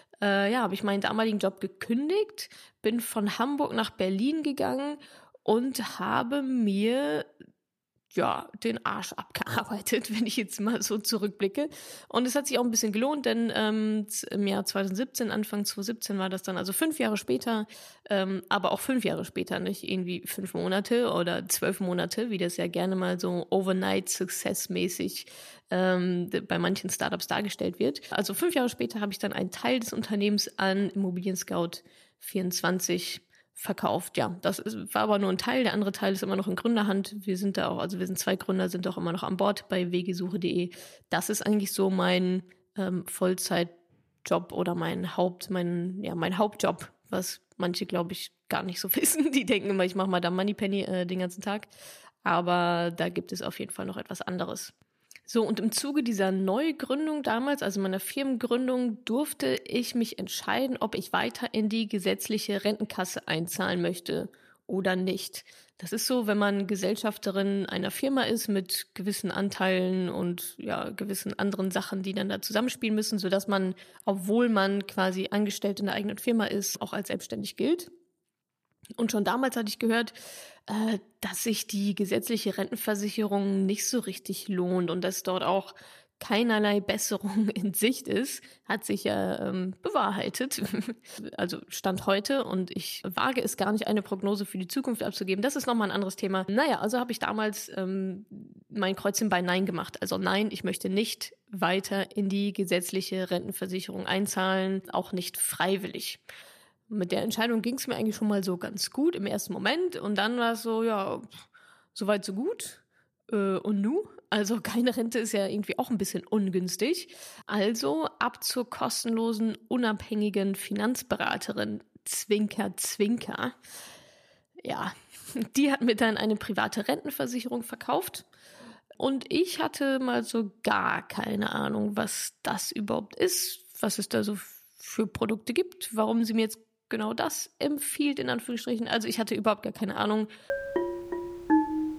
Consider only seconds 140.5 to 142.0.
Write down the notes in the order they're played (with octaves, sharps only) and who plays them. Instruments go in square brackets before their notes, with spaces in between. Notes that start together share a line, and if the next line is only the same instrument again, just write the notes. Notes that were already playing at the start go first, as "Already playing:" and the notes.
Already playing: [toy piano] C#5
F4
F4
D#4